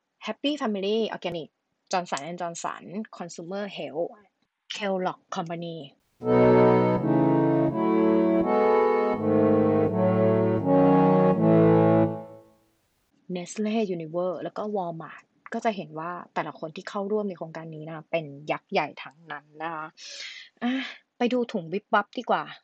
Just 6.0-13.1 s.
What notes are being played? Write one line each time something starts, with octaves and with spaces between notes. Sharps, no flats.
B2 F#3 B3 D#4 A4
C#3 E3 A3 D#4
F#3 A3 E4
G#3 B3 F#4 A4
G#2 D#3 A3
A2 F#3 A3
D#3 F#3 C#4
A2 E3 A3